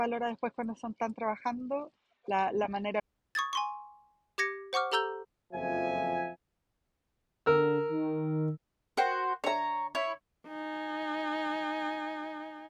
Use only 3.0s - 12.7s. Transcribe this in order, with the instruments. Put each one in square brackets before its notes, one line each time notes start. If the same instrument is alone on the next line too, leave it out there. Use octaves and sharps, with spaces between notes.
[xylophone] C#6 D#6 G#6 A6
G#5 C6 C#6
G4 D6 G#6 A#6 C#7
C5 F#5 C#6 D6 F6
G4 A4 A#5 E6 G6 G7
[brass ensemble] F#1 F2 F3 E5 G#5
[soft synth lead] D3 [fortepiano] A#4 E6
[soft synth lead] D#3
[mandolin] F#4 C5 [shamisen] A#4 G5
[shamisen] D3 E5 [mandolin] C#5 A#5
[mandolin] E4 C#5
[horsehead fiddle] D#4 G#5